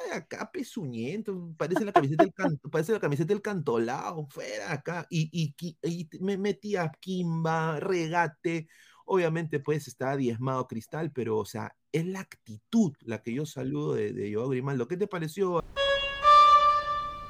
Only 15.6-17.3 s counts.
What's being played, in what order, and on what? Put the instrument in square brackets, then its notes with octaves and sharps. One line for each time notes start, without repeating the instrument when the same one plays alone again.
[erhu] C#5
D5